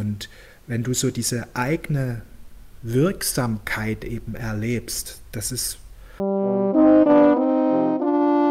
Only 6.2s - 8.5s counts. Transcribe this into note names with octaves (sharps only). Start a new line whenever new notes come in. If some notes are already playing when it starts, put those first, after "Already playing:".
Already playing: G3
B2
C4 D#4
C3 F3 B3 D4
C4 D#4
C3 F3
D4 F4